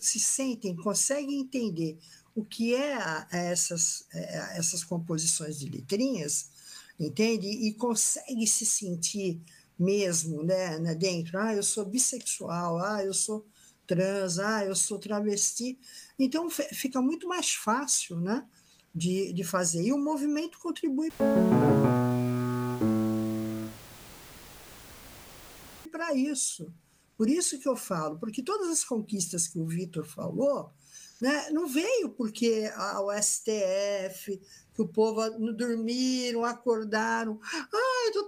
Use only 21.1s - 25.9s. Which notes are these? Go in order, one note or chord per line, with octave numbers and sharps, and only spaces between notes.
A3 C#4
F#3 A3
B2 D3
D3
A2 C#3
B2
A2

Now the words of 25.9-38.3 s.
para isso. Por isso que eu falo, porque todas as conquistas que o Vitor falou, né, não veio porque o STF, que o povo dormiram, acordaram, ah, estou